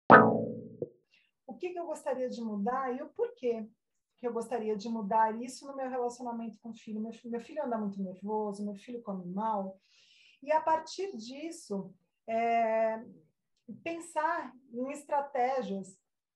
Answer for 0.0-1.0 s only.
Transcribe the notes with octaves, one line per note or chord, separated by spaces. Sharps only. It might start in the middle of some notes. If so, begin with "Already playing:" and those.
A#1 A2 C#3 A3 B3